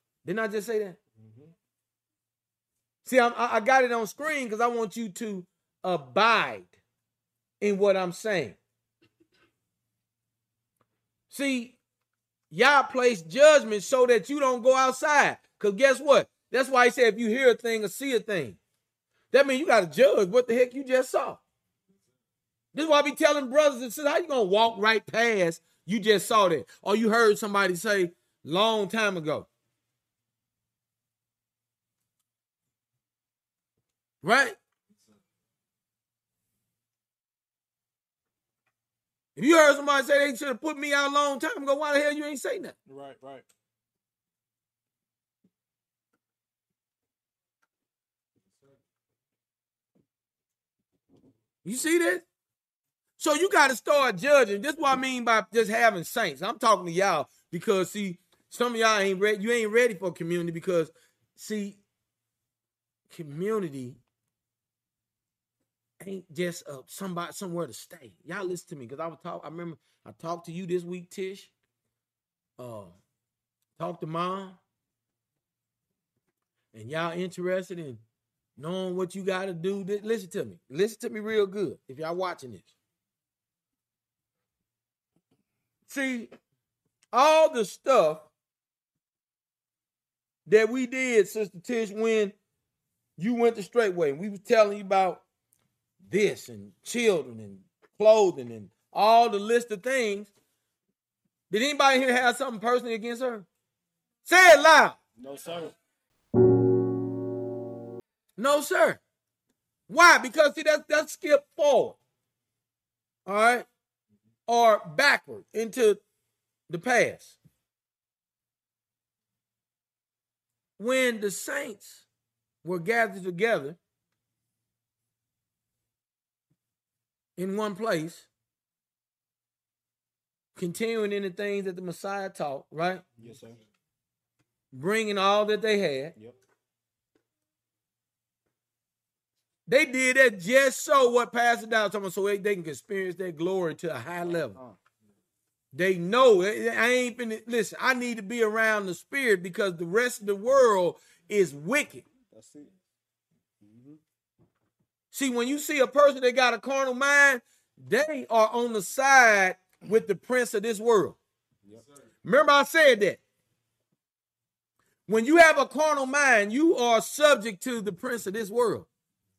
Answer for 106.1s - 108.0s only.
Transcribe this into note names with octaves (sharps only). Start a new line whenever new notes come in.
A#2 F#3 C#4 F#4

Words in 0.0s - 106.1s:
Didn't I just say that? Mm-hmm. See, I'm, I I got it on screen because I want you to abide in what I'm saying. See, Yah placed judgment so that you don't go outside. Because guess what? That's why he said if you hear a thing or see a thing, that means you got to judge what the heck you just saw. This is why I be telling brothers and sisters, how you gonna walk right past you just saw that, or you heard somebody say long time ago, right? If you heard somebody say they should have put me out a long time ago, why the hell you ain't say nothing? Right, right. You see this? So you got to start judging. This is what I mean by just having saints. I'm talking to y'all because see, some of y'all ain't ready. You ain't ready for community because see, community ain't just somebody somewhere to stay. Y'all listen to me because I was talk. I remember I talked to you this week, Tish. Uh, talked to mom, and y'all interested in knowing what you got to do. Listen to me. Listen to me real good. If y'all watching this, see all the stuff that we did, Sister Tish, when you went the straight way. And we was telling you about this and children and clothing and all the list of things. Did anybody here have something personally against her? Say it loud. No, sir.